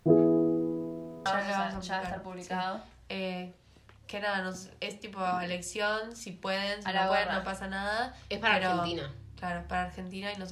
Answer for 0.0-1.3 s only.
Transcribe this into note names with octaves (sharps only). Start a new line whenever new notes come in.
E3 B3 E4 G#4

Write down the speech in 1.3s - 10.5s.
Ya a- lo vamos a ya va a estar publicado. Eh, que nada, nos, es tipo elección, si pueden, si A no pueden, gorra. no pasa nada. Es para pero- Argentina. Claro, para Argentina y nos